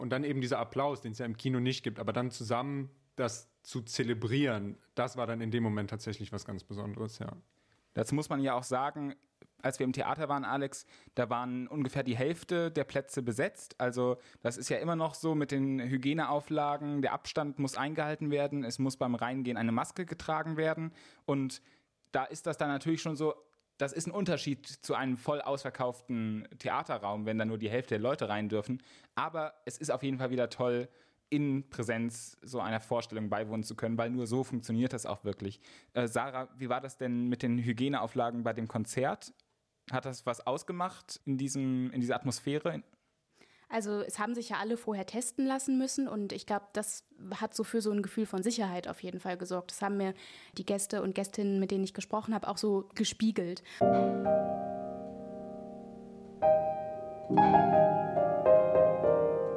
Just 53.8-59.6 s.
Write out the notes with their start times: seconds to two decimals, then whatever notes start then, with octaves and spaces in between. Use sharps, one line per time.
53.81 C3 G3 A#3 D5 F5
54.25 D#5 G5
56.42 D#5 G5
57.29 C3 D#3 G3
57.37 G#5
57.45 G5
57.54 F5 G#5
57.73 D#5 G5
58.16 D5 F5
58.46 C5 D#5
58.75 C5 D#5
59.03 A#4 D5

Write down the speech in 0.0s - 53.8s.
und dann eben dieser Applaus, den es ja im Kino nicht gibt, aber dann zusammen das zu zelebrieren, das war dann in dem Moment tatsächlich was ganz Besonderes, ja. Dazu muss man ja auch sagen, als wir im Theater waren, Alex, da waren ungefähr die Hälfte der Plätze besetzt. Also das ist ja immer noch so mit den Hygieneauflagen. Der Abstand muss eingehalten werden. Es muss beim Reingehen eine Maske getragen werden. Und da ist das dann natürlich schon so, das ist ein Unterschied zu einem voll ausverkauften Theaterraum, wenn da nur die Hälfte der Leute rein dürfen. Aber es ist auf jeden Fall wieder toll, in Präsenz so einer Vorstellung beiwohnen zu können, weil nur so funktioniert das auch wirklich. Äh, Sarah, wie war das denn mit den Hygieneauflagen bei dem Konzert? Hat das was ausgemacht in, diesem, in dieser Atmosphäre? Also es haben sich ja alle vorher testen lassen müssen und ich glaube, das hat so für so ein Gefühl von Sicherheit auf jeden Fall gesorgt. Das haben mir die Gäste und Gästinnen, mit denen ich gesprochen habe, auch so gespiegelt.